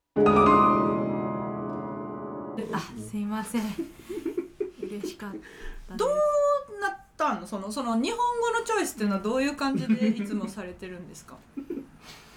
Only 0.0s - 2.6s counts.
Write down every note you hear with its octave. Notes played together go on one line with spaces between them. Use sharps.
D2 D3 G#3
D#6
D6
C6 D#6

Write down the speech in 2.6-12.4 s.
うんあすいません。嬉しかったです。どうなったの？そのその日本語のチョイスっていうのはどういう感じでいつもされてるんですか？